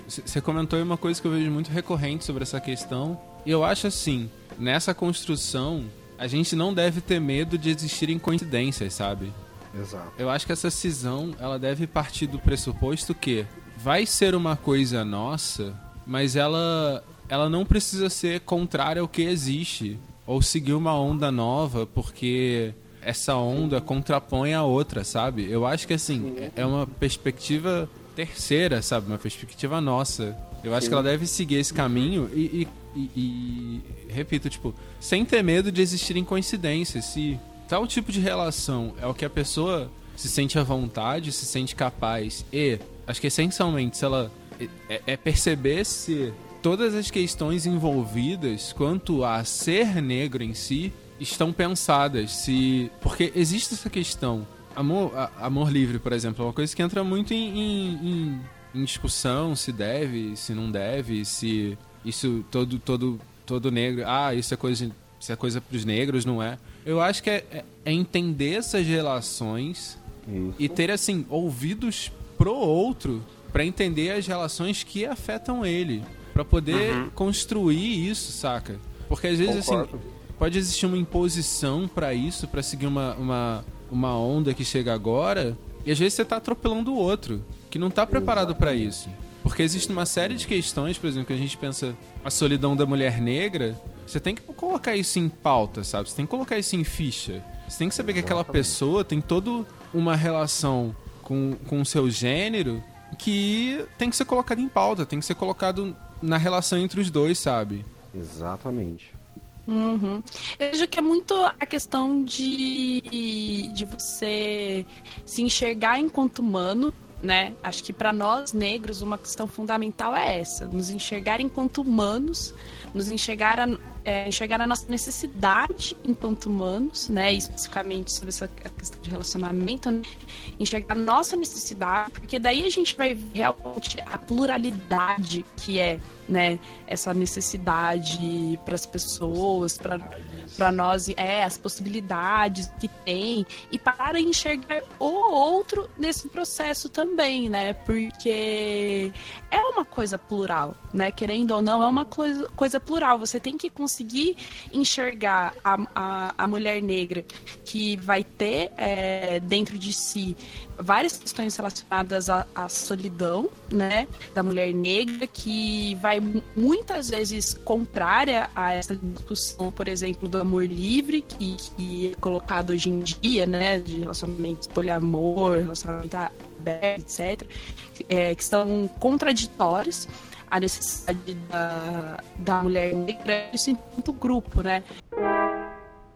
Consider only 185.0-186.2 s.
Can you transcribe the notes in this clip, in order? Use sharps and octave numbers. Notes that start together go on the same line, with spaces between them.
A#4
G#3 E4 G4 G#4